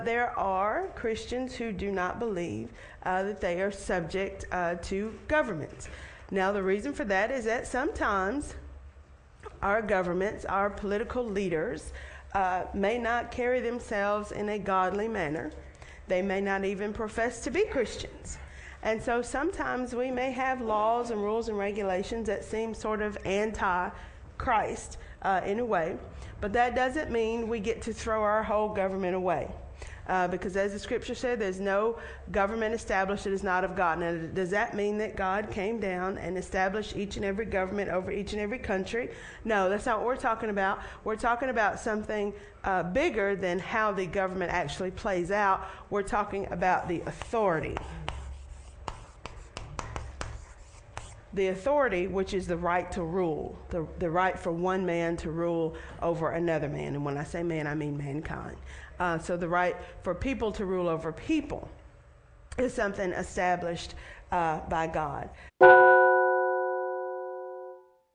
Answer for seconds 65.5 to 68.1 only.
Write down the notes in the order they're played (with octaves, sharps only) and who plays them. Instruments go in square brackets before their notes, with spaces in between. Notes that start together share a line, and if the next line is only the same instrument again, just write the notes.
[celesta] F#4 C5 F#5 A5 B5 F#6